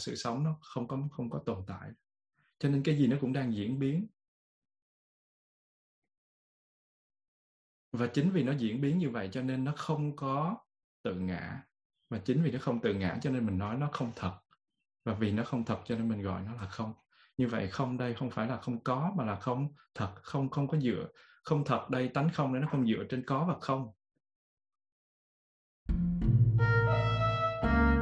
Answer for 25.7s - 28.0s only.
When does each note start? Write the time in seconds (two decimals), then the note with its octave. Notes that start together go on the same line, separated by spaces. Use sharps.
25.89 F3
26.22 A1 B2
26.60 A#4
26.89 E5
27.63 C#2 A#3 C#4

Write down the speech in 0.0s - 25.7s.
sự sống nó không có không có tồn tại. Cho nên cái gì nó cũng đang diễn biến. Và chính vì nó diễn biến như vậy cho nên nó không có tự ngã mà chính vì nó không tự ngã cho nên mình nói nó không thật. Và vì nó không thật cho nên mình gọi nó là không. Như vậy không đây không phải là không có mà là không thật, không không có dựa. Không thật đây tánh không đấy nó không dựa trên có và không.